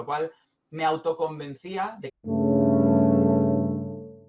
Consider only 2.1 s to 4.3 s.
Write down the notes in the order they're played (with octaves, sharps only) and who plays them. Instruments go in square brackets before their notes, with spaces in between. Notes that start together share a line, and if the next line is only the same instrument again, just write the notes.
[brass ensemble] G2 C#3 A3